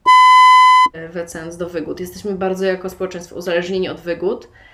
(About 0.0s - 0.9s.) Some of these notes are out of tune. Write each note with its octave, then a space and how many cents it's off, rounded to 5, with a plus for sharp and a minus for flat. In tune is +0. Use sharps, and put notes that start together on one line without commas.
B5 +40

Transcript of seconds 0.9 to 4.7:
wracając do wygód. Jesteśmy bardzo jako społeczeństwo uzależnieni od wygód